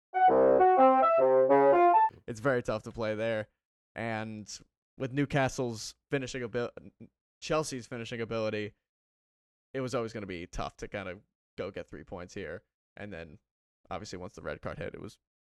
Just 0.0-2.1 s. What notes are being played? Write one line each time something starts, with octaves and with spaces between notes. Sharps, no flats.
F#5
C2
F#4
C4
E5
C3
C#3
F4
A5